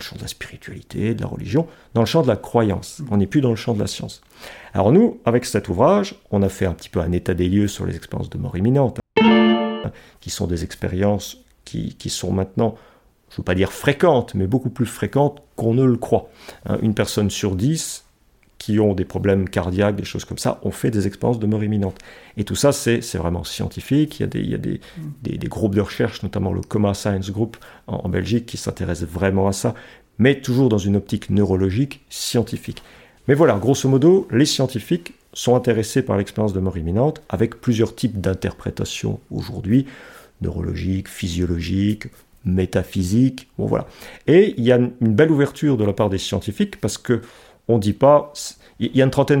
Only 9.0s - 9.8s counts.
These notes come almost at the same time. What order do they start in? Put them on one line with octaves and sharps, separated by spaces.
A4 A3 A#4 F4 D5